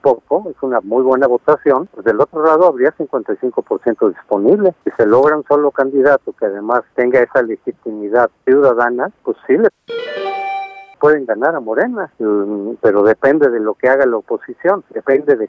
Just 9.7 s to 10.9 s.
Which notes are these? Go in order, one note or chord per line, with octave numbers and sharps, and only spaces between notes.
A#4
B4
D5
G4
G5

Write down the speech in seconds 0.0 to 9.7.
poco, es una muy buena votación, pues del otro lado habría 55% disponible. Si se logra un solo candidato que además tenga esa legitimidad ciudadana, pues sí le